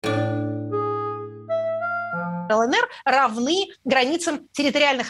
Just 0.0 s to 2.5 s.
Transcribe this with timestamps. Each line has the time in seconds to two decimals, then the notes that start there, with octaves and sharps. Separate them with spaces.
0.04 A2 D4
0.72 G#4
1.49 E5
1.81 F5
2.13 F3